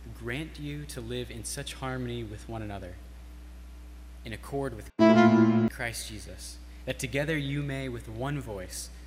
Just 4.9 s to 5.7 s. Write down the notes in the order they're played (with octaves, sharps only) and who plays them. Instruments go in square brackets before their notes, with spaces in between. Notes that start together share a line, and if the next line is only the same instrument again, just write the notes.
[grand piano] A2 [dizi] E4
[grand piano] A#2
[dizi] F4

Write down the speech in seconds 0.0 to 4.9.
grant you to live in such harmony with one another in accord with